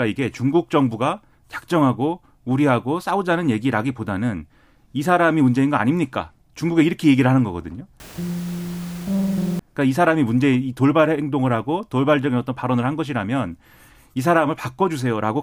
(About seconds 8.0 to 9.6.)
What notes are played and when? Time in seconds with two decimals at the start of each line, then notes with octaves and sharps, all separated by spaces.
8.18 F3
9.07 G3
9.18 F3
9.23 G3
9.38 F3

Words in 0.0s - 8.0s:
이게 중국 정부가 작정하고 우리하고 싸우자는 얘기라기보다는 이 사람이 문제인 거 아닙니까? 중국에 이렇게 얘기를 하는 거거든요.